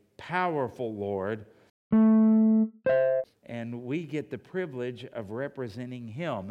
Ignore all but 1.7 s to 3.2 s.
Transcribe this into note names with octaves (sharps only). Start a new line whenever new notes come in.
A3
C5 E5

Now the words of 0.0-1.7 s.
powerful Lord.